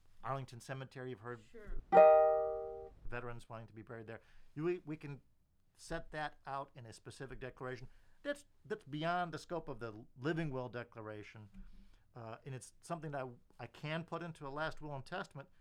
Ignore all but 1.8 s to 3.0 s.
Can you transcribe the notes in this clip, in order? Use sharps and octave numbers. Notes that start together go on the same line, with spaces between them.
G4 A#4 D#5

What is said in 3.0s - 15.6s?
veterans wanting to be buried there. You, we, we can set that out in a specific declaration. That's that's beyond the scope of the living will declaration, uh, and it's something that I, I can put into a last will and testament